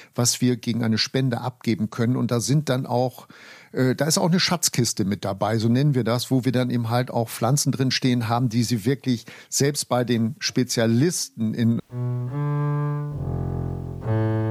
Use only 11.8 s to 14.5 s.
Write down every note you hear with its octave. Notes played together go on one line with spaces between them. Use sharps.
B2
D3
F1
A2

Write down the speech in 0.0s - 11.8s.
was wir gegen eine Spende abgeben können. Und da sind dann auch äh, da ist auch eine Schatzkiste mit dabei, so nennen wir das, wo wir dann eben halt auch Pflanzen drin stehen haben, die sie wirklich selbst bei den Spezialisten in